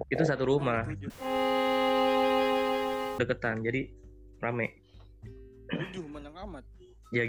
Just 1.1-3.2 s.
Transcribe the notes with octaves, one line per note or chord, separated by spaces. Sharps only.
C4 G#4